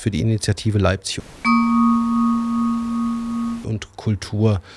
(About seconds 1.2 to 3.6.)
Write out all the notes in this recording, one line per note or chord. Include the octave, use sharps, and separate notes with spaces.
A#3 C#6 D#6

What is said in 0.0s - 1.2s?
für die Initiative Leipzig